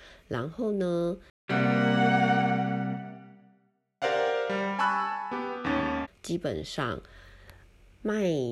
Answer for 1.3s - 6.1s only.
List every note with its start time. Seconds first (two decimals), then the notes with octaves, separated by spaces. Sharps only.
1.49 C3 G3 A#3 F#5
4.02 G4 A#4 C5 D5 F5 F#5
4.49 G3
4.79 G#5 A5 B5 C#6 E6 F#6
5.31 B3 G4
5.64 D#2 G#2 C#4 A6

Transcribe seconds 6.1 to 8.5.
基本上卖